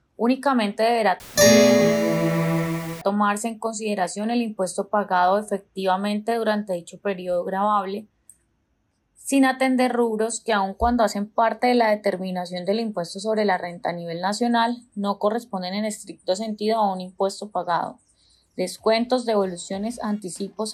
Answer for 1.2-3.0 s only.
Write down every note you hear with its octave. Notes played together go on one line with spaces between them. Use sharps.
B2 A3 G#4 D5 A#5
E3